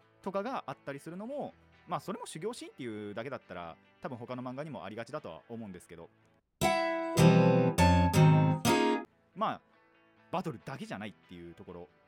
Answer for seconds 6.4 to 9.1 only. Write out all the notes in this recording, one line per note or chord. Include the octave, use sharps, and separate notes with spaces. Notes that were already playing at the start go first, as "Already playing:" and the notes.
E4 E5 F#5
B2 E3 F3 G3 B3 C4
F2 C#4 C#5 A5
G#2 B2 D#3 F#3 C4
A#3 B3 C#4 D#4 F4 G#4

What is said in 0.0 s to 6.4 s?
とかがあったりするのもまあそれも修行シーンっていうだけだったら多分他の漫画にもありがちだとは思うんですけど